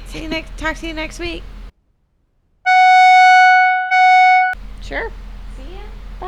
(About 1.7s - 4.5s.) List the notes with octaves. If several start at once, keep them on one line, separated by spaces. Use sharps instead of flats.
F#5
F#5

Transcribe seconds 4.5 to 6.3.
Sure. See ya.